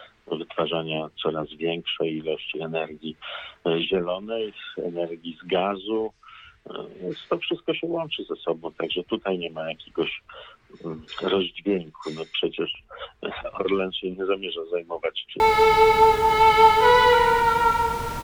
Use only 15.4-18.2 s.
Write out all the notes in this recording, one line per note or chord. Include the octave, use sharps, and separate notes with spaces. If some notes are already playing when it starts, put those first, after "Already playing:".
Already playing: A4
A4
B4
A#4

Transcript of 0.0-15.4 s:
wytwarzania coraz większej ilości energii zielonej, energii z gazu, więc to wszystko się łączy ze sobą, także tutaj nie ma jakiegoś mm, rozdźwięku. No przecież Orlen się nie zamierza zajmować